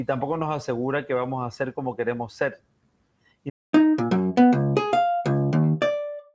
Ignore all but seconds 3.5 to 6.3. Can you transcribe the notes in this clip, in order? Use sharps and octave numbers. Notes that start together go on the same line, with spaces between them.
D#4
A#2
F#2
B3
C#2
G#4
F5
C#2
D#2
D5